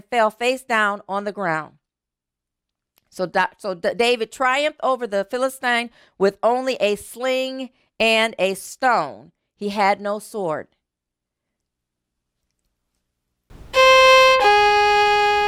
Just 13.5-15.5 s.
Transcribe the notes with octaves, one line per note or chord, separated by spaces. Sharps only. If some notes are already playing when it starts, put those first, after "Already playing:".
C5
G#4